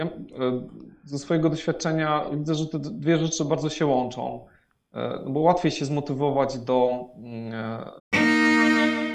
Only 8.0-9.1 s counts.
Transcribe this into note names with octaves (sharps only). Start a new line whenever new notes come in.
A#3 D#4